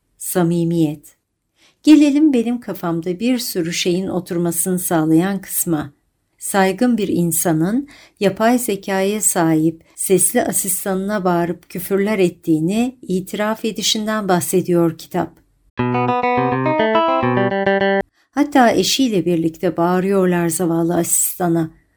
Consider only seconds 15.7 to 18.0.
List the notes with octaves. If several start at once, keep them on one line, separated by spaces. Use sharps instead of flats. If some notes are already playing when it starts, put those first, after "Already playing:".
B2
B3
B3
B3
C3
C3
D#4
A3
E4
C4
B2
G3
G3
G3
G3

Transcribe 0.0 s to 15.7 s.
Samimiyet. Gelelim benim kafamda bir sürü şeyin oturmasını sağlayan kısma. Saygın bir insanın yapay zekaya sahip sesli asistanına bağırıp küfürler ettiğini itiraf edişinden bahsediyor kitap.